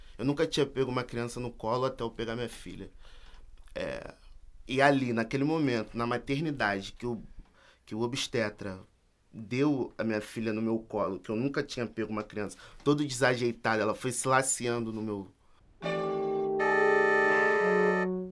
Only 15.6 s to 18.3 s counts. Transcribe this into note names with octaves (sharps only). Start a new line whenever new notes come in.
D#3 E3 A3 C4 G4 D5
G#4 A4 D5 D#5
G#2 C#3
F#3